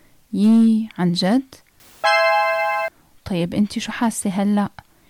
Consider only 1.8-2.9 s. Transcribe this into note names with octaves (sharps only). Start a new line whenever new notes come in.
E5 G#5 C6 G6 C7 E7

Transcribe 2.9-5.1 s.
طيب أنت شو حاسة هلأ؟